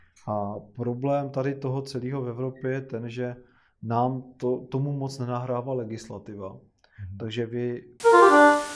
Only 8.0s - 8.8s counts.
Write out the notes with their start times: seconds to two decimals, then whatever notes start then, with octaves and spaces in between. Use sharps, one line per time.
8.05 A#4
8.13 F4
8.22 G4
8.30 D4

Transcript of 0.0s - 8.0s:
A problém tady toho celého v Evropě je ten, že nám to, tomu moc nenahrává legislativa. Mm-hmm. Takže vy